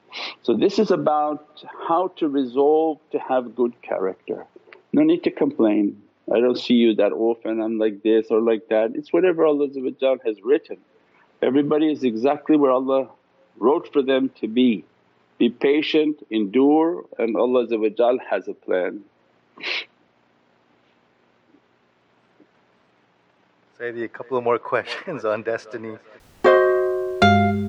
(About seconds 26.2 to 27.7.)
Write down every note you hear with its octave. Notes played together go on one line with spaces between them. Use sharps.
F#4 C5 D#5
G2 G#3 G4 F5